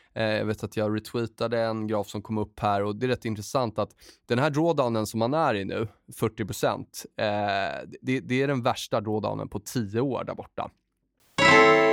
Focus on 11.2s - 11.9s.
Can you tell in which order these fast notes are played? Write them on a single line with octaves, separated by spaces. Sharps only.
C#5 E4 E5 C4 A4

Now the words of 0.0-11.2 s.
Eh, jag vet att jag retweetade en graf som kom upp här och det är rätt intressant att den här drawdownen som man är i nu, 40 eh, det, det, är den värsta drawdownen på 10 år där borta.